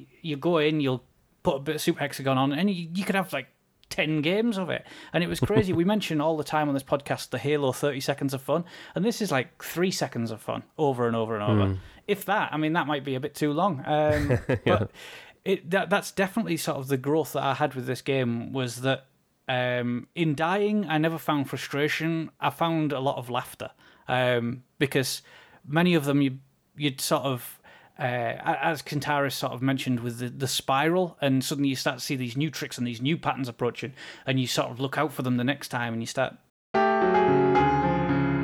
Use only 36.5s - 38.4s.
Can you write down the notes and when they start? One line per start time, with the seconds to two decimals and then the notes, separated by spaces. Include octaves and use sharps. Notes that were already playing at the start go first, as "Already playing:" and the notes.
36.74 A3 G4
37.02 F#3
37.14 G#4
37.28 C#3
37.55 D2 G#4
37.82 F3
38.09 C#3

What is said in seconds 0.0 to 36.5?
you go in, you'll put a bit of Super Hexagon on, and you, you could have like 10 games of it. And it was crazy. we mention all the time on this podcast the Halo 30 seconds of fun. And this is like three seconds of fun over and over and over. Mm. If that, I mean, that might be a bit too long. Um, yeah. But it, that, that's definitely sort of the growth that I had with this game was that um, in dying, I never found frustration. I found a lot of laughter um, because many of them you, you'd sort of uh, as Kintaris sort of mentioned with the, the spiral, and suddenly you start to see these new tricks and these new patterns approaching, and you sort of look out for them the next time, and you start,